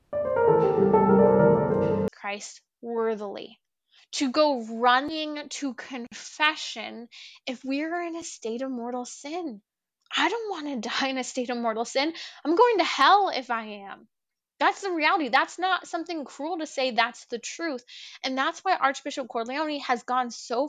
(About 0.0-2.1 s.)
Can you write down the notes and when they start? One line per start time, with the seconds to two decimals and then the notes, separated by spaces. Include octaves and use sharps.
0.13 D5
0.25 C5
0.36 A#4
0.48 E3 A4
0.63 G4
0.78 C2 G4
0.93 A4
1.08 C2 G4 A#4
1.19 D5
1.23 A4 C5
1.39 E3 A#4 D5
1.54 A#4 D5
1.70 G2 A4 C5
1.91 A4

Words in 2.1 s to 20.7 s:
Christ worthily, to go running to confession if we're in a state of mortal sin. I don't want to die in a state of mortal sin. I'm going to hell if I am. That's the reality. That's not something cruel to say. That's the truth. And that's why Archbishop Cordileone has gone so